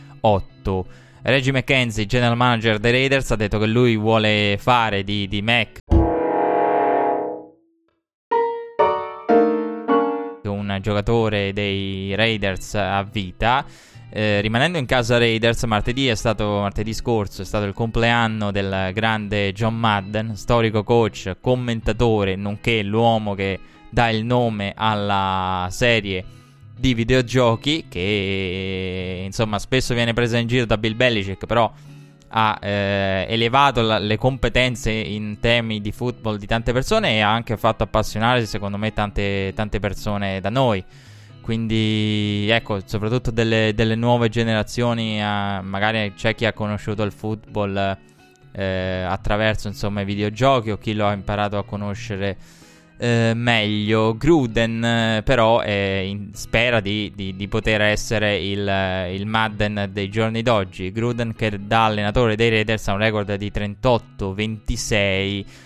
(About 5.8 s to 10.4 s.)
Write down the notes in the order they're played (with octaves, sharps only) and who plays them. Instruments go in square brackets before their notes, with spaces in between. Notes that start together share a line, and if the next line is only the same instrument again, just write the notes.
[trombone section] B1 F#2 C#3 [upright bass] E4
[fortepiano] A#4 A#5 B5
F#4 A4 D5 D#5 A#5 D6
A3 A#3 D4 D#4 A#4 F5
A#3 C#4 D4 C#6 F#6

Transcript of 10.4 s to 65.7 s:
un giocatore dei Raiders a vita. Eh, rimanendo in casa Raiders, martedì, è stato, martedì scorso è stato il compleanno del grande John Madden, storico coach, commentatore, nonché l'uomo che dà il nome alla serie di videogiochi che insomma spesso viene presa in giro da Bill Belichick, però ha eh, elevato la, le competenze in temi di football di tante persone e ha anche fatto appassionare secondo me tante, tante persone da noi. Quindi ecco, soprattutto delle, delle nuove generazioni, eh, magari c'è chi ha conosciuto il football eh, attraverso insomma i videogiochi o chi lo ha imparato a conoscere eh, meglio. Gruden eh, però in, spera di, di, di, poter essere il, il, Madden dei giorni d'oggi. Gruden che da allenatore dei Raiders ha un record di 38-26